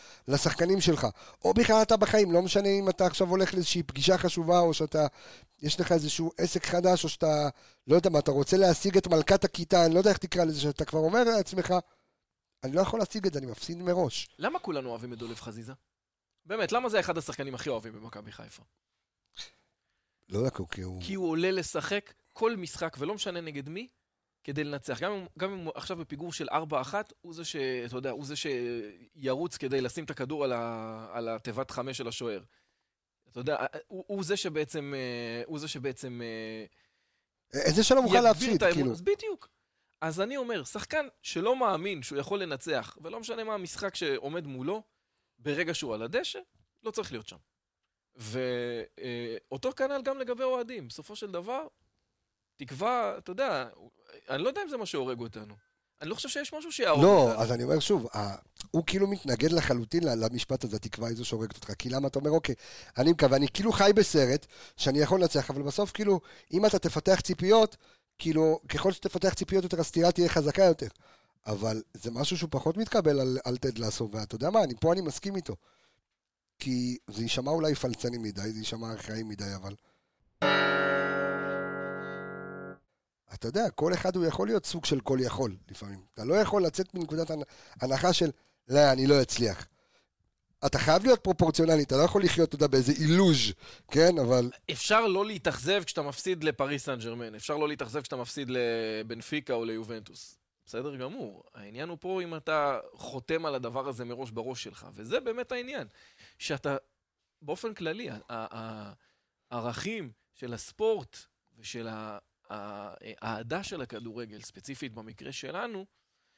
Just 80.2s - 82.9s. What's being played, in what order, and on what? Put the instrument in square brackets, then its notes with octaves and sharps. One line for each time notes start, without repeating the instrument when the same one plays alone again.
[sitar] F#2 C#3 D4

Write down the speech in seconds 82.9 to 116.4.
אתה יודע, כל אחד הוא יכול להיות סוג של כל יכול לפעמים. אתה לא יכול לצאת מנקודת הנ- הנחה של, לא, אני לא אצליח. אתה חייב להיות פרופורציונלי, אתה לא יכול לחיות, אתה יודע, באיזה אילוז', כן? אבל... אפשר לא להתאכזב כשאתה מפסיד לפריס סן ג'רמן, אפשר לא להתאכזב כשאתה מפסיד לבנפיקה או ליובנטוס. בסדר גמור. העניין הוא פה אם אתה חותם על הדבר הזה מראש בראש שלך, וזה באמת העניין. שאתה, באופן כללי, הערכים של הספורט ושל האהדה של הכדורגל, ספציפית במקרה שלנו,